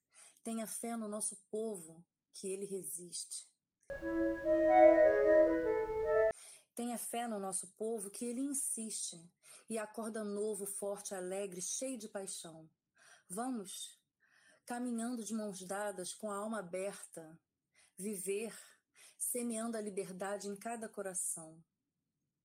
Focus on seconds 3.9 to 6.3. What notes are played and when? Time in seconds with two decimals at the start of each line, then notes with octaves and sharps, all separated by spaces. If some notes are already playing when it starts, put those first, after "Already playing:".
Already playing: C#5
4.02 E4
4.23 C#5
4.42 E4 D#5
4.63 E4
4.69 F#5
4.81 B4 E5
4.91 D#5
5.03 G#4 C#5
5.24 E4 D#5
5.44 B4
5.64 A4
5.84 A4
6.03 A4 D#5
6.13 E5